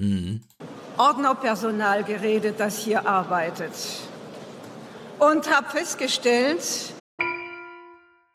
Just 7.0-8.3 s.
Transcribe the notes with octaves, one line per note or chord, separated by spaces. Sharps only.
F4 B5 F6 D7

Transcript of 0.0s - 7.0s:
Mhm. Ordnerpersonal geredet, das hier arbeitet. Und habe festgestellt,